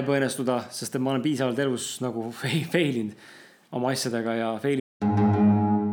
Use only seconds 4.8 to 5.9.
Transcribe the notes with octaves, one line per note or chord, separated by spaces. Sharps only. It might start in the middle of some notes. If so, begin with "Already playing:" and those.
G#2
G#2
G#2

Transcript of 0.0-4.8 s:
ebaõnnestuda, sest et ma olen piisavalt elus nagu fail inud oma asjadega ja fail